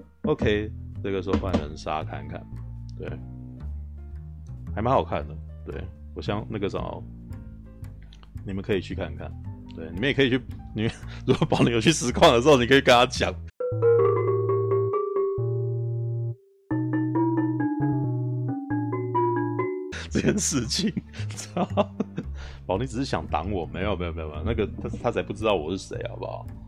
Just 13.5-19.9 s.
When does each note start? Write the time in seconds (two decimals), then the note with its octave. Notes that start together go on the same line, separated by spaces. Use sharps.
13.60 B4
13.72 A2
13.82 A#4
13.99 G4
14.05 G#4
14.16 F#4
14.27 G4
14.49 G4
14.71 G4
14.93 G#4
15.16 G4
15.38 A#2
16.71 B2 D#4
16.93 D#4
17.15 E4
17.37 D#4
17.60 D4
17.80 C#3 D4
17.92 C3
18.04 B2
18.48 C#4
18.70 A#2 D4
18.93 F#4
19.15 F4
19.36 D4
19.59 F#4